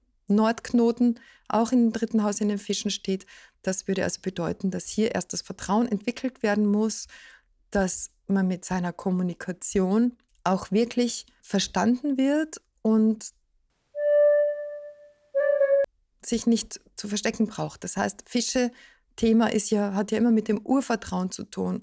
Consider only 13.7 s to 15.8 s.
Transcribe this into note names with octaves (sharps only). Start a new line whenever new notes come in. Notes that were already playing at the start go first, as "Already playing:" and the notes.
D5
C#5
D5
C#5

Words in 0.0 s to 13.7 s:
Nordknoten auch dem dritten Haus in den Fischen steht. Das würde also bedeuten, dass hier erst das Vertrauen entwickelt werden muss, dass man mit seiner Kommunikation auch wirklich verstanden wird und